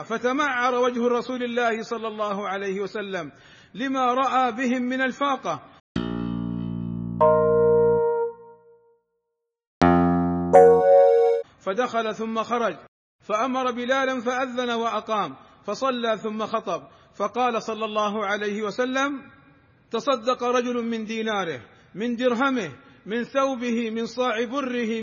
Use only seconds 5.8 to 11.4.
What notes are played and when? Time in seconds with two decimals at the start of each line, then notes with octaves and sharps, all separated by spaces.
5.96 A#1
7.21 A#4 D#5 A#5 C6
9.82 F2
10.53 A#4 C#5 F#5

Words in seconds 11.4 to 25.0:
فدخل ثم خرج. فأمر بلالا فأذن وأقام فصلى ثم خطب. فقال صلى الله عليه وسلم تصدق رجل من ديناره من درهمه من ثوبه من صاع بره